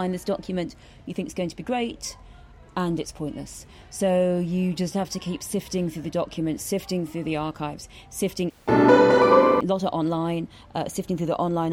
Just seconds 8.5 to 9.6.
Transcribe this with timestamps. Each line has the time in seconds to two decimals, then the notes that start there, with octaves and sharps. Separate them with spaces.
8.68 C2 B2 A3 D4 A4 A5
8.88 B4 B5
9.10 B4 B5
9.21 D6
9.31 C5 C6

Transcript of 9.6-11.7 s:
a lot of online, uh, sifting through the online